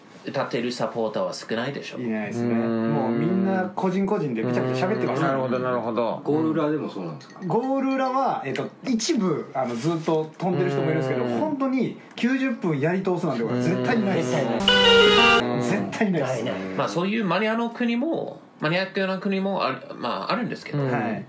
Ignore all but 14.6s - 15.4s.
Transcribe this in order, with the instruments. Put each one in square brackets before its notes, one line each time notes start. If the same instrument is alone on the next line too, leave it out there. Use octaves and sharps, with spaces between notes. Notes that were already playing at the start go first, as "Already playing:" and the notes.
Already playing: [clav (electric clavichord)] G3
[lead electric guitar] B4
A#4
G#4
[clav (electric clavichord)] A#3 [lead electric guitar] G4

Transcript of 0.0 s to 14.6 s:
歌ってるサポーターは少ないでしょ。いないですね。もうみんな個人個人でめちゃくちゃ喋ってますなるほどなるほど。ゴール裏でもそうなんですか？ゴール裏は、えっと、一部あのずっと飛んでる人もいるんですけど本当に90分やり通すなんてことは絶対にないです。